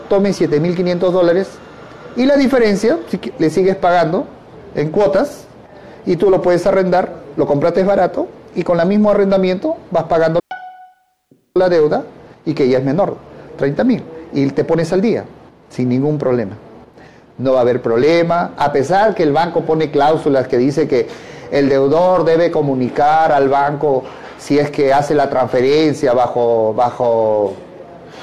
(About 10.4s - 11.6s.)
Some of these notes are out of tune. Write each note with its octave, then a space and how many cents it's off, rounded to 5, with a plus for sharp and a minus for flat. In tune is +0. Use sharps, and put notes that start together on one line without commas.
F#5 +0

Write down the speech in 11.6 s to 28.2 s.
la deuda y que ya es menor, 30 mil, y te pones al día sin ningún problema. No va a haber problema, a pesar que el banco pone cláusulas que dice que el deudor debe comunicar al banco si es que hace la transferencia bajo, bajo,